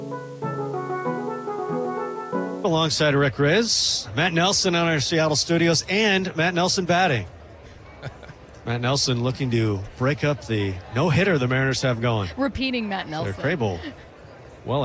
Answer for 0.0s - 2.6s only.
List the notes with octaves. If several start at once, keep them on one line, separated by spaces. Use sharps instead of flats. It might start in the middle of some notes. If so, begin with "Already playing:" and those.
Already playing: C#3 E3 A3 C#4
B4
C#3 E3 A3 C#4 A4
G#4
F#4
F#4
E3 B3 B4
G#4
A4
G#4
F#4
E3 B3 G#4
F#4
A4
G#4
A4
F#3 A3 C#4 B4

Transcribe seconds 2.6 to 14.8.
alongside Rick Rizzs. Matt Nelson on our Seattle studios and Matt Nelson batting. Matt Nelson looking to break up the no hitter the Mariners have going. Repeating Matt Their Nelson. Crable well